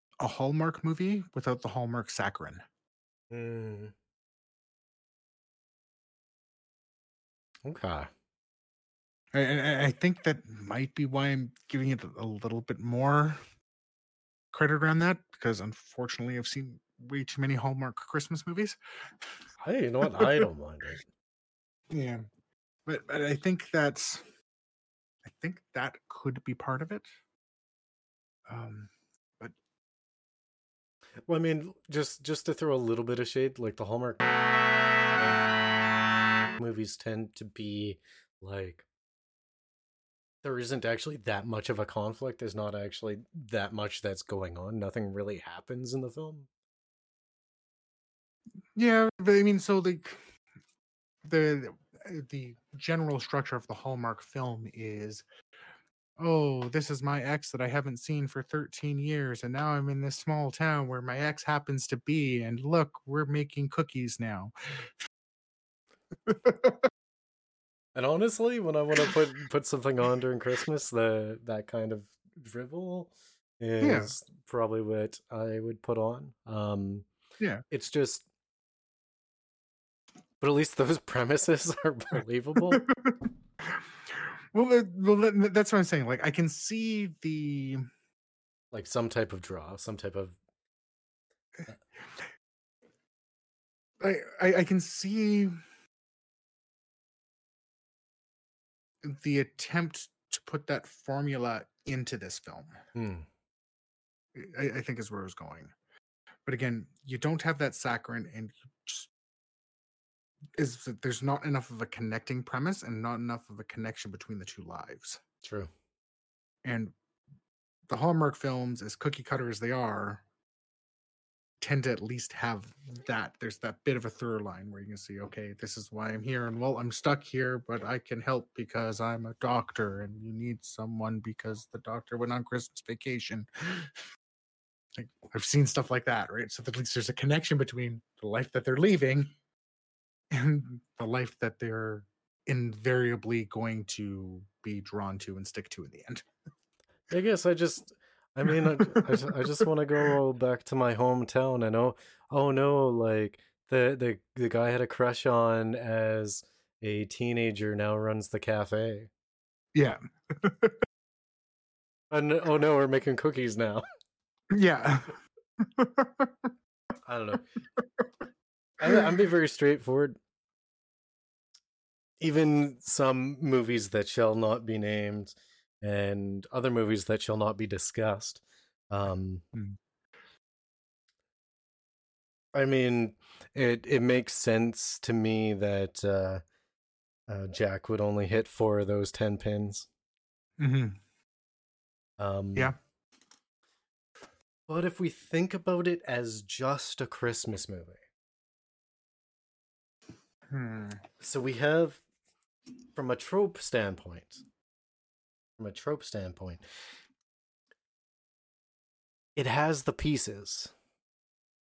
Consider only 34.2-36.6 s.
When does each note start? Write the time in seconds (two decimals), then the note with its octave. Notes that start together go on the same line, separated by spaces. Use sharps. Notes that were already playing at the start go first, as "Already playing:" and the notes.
Already playing: B2 F#3 A3
34.52 E5
35.16 A2 F#3 A3 F#5
35.48 B5
35.81 A5